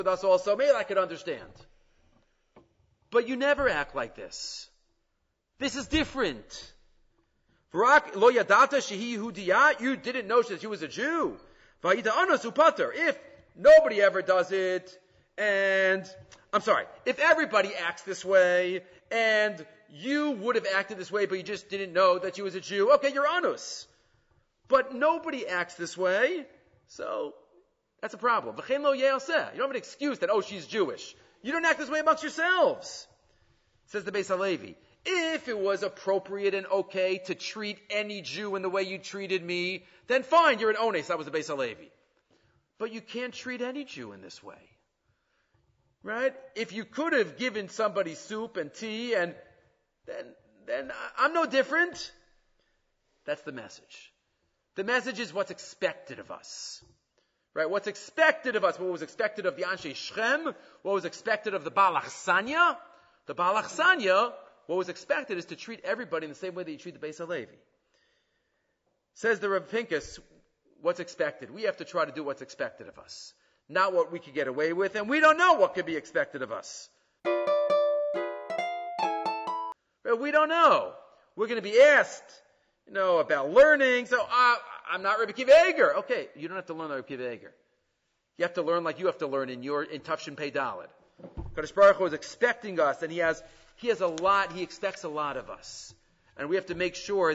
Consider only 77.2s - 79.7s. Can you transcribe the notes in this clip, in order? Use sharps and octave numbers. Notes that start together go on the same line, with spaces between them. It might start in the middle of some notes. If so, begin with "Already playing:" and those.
F4 G#4 B4 D5
D5
D5
F4 G#4 B4
E5
F5
A5
E4 A4 G#5
A5
B5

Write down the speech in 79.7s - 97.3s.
We don't know. We're going to be asked, you know, about learning. So uh, I'm not Rabbi Akiva. Okay, you don't have to learn Rabbi Akiva. You have to learn like you have to learn in your in Tufshin Pei Dalid. Kadosh Baruch Hu is expecting us, and he has he has a lot. He expects a lot of us, and we have to make sure